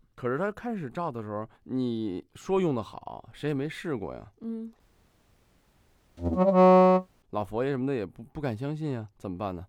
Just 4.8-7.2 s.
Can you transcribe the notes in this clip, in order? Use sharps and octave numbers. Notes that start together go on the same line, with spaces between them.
F2
E2
F#3
G3
F#3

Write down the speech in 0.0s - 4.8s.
可是他开始照的时候，你说用的好，谁也没试过呀，嗯。